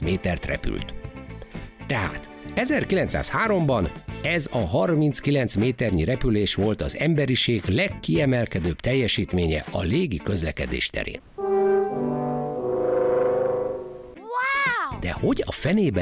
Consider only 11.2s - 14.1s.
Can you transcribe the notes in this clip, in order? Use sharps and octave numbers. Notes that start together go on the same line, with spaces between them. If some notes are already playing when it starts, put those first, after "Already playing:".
G#3 G4
B2 D3 B3
D#2 G#2 C3 F#4 B4 C5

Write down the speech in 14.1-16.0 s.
Wow! De hogy a fenébe